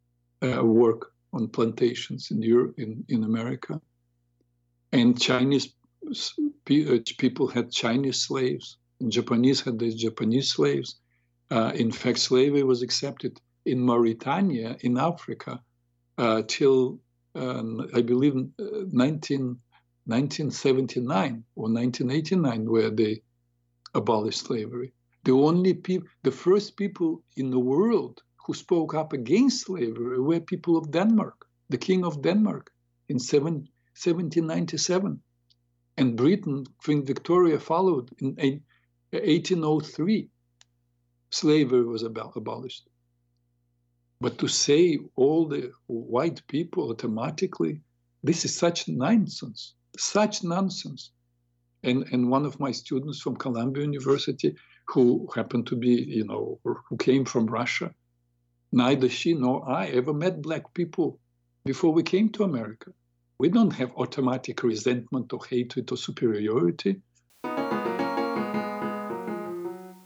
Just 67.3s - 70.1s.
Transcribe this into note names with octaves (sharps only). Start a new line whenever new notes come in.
B3 D#4
A#3 C#4
G#3 B3
F#3 A#3
A#3 C#4
A#3 C#4
G#3 B3
G#3 B3
G#3 B3
F#3 A#3
F3 G#3
F3
F#3